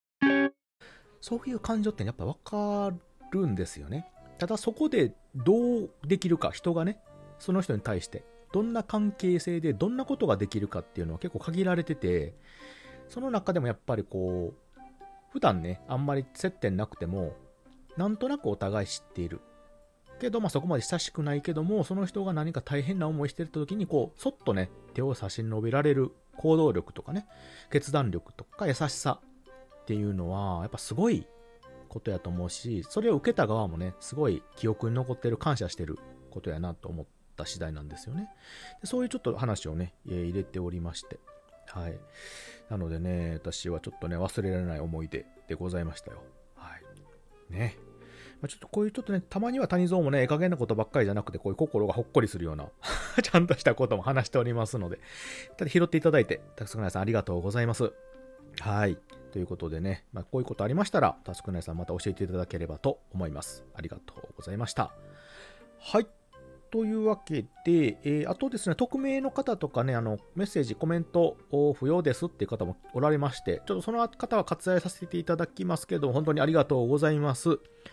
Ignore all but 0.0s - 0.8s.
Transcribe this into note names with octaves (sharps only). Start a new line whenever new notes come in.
C#4 G4 C#5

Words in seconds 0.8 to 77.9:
そういう感情ってやっぱわかるんですよね。ただそこでどうできるか、人がね、その人に対して、どんな関係性でどんなことができるかっていうのは結構限られてて、その中でもやっぱりこう、普段ね、あんまり接点なくても、なんとなくお互い知っている。けど、まあそこまで親しくないけども、その人が何か大変な思いしてる時に、こう、そっとね、手を差し伸べられる行動力とかね、決断力とか優しさっていうのは、やっぱすごいことやと思うし、それを受けた側もね、すごい記憶に残ってる、感謝してることやなと思った次第なんですよね。でそういうちょっと話をね、入れておりまして。はい。なのでね、私はちょっとね、忘れられない思い出でございましたよ。はい。ね。まあ、ちょっとこういうちょっとね、たまには谷蔵もね、ええ加減なことばっかりじゃなくて、こういう心がほっこりするようなちゃんとしたことも話しておりますので、ただ拾っていただいて、たくさん皆さんありがとうございます。はい。ということでね、まあ、こういうことありましたら、タスクナイさんまた教えていただければと思います。ありがとうございました。はい。というわけで、えーあとですね、匿名の方とかね、あの、メッセージ、コメントを不要ですっていう方もおられまして、ちょっとその方は割愛させていただきますけど、本当にありがとうございます。